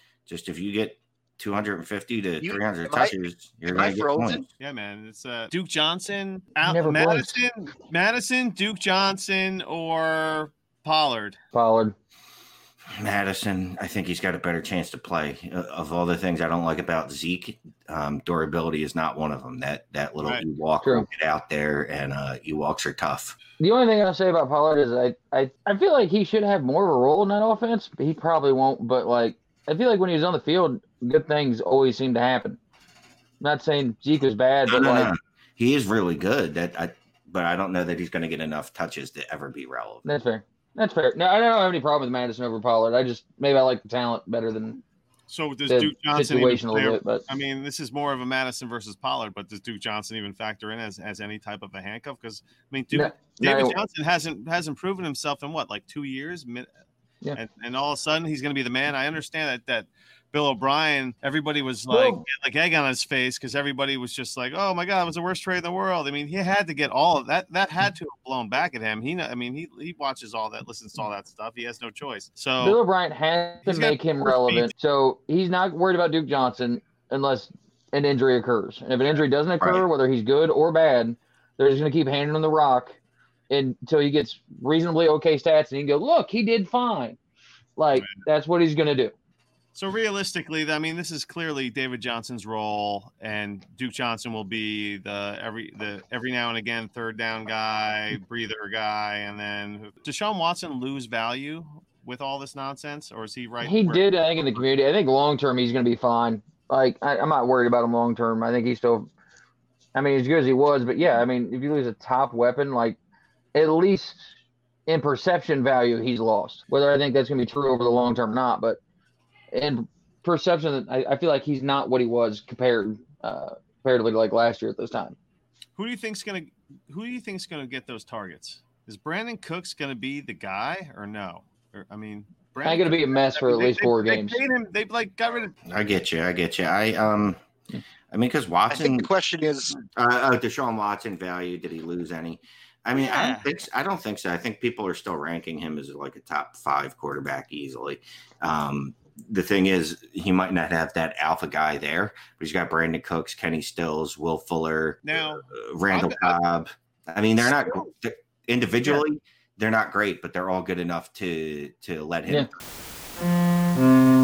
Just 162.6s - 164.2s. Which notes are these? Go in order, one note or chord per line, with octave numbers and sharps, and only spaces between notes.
F3
C3